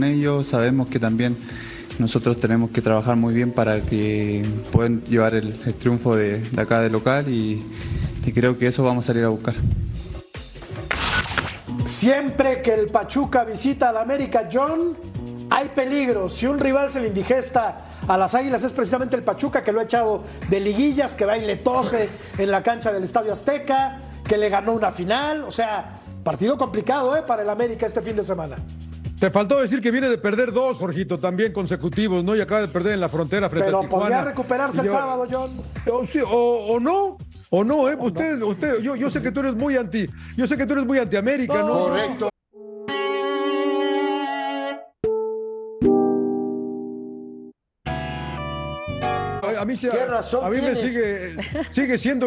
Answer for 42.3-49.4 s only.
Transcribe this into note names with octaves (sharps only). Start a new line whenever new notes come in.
A3 G#4
C#4 G4
D4
A4 E5 F5
A4
B3 D#4 G4
D2 C3 F3 B3 E4 G#5
D5
G1 B2 C#4
A#3 F#4 G#4